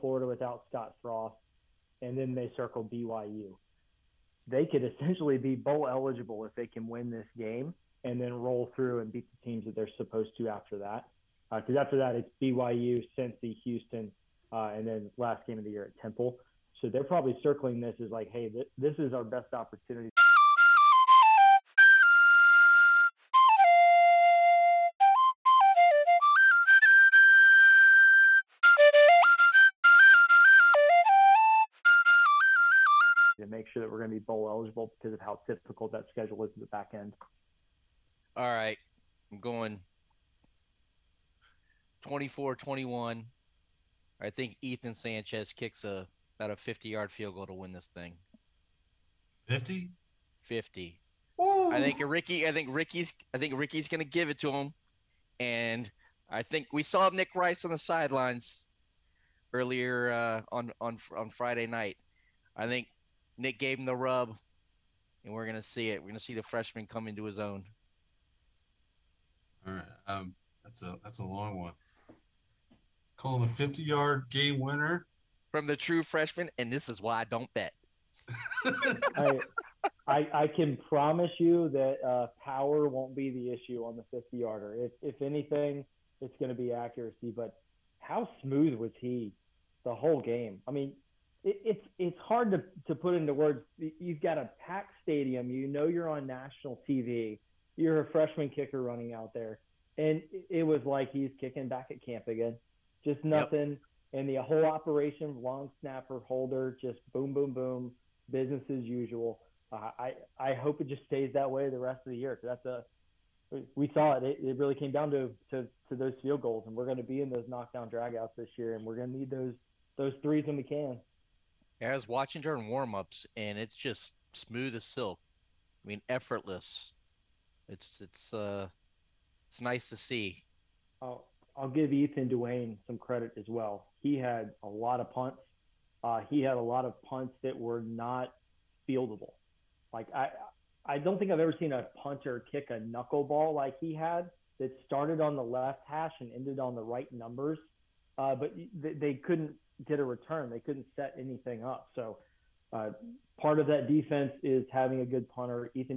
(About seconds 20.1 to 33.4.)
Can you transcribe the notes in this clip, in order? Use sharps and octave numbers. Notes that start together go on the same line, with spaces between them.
F6
D6
F6
D6
C6
C6
A5
G5
G6
G6
F6
C6
A5
G5
F5
G5
C6
C6
G5
F5
D5
F5
D6
G6
F6
G6
A6
G6
G6
F6
D5
D5
F5
F6
F6
G6
F6
G6
F6
F6
G6
F6
D5
F5
A5
G5
A5
F6
F6
D6
G6
F6
G6
D6
F6
F6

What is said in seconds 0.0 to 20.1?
Florida without Scott Frost, and then they circle BYU. They could essentially be bowl eligible if they can win this game and then roll through and beat the teams that they're supposed to after that. Because uh, after that, it's BYU, Cincy, Houston, uh, and then last game of the year at Temple. So they're probably circling this as like, hey, th- this is our best opportunity